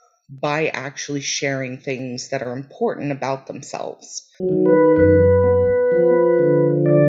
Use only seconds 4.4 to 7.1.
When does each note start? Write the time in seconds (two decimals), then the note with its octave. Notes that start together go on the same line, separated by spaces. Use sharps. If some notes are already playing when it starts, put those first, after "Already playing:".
Already playing: F#3
4.49 D#3
4.66 B4
4.96 F#2 B4
5.44 B3
5.92 F3
6.39 D3
6.86 D5